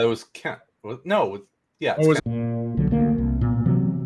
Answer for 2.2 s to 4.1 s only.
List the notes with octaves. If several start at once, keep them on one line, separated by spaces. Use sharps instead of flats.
A#2
B1 D3 F#3
D2 A#3
C2
A#2 B3
C3 E3 F#3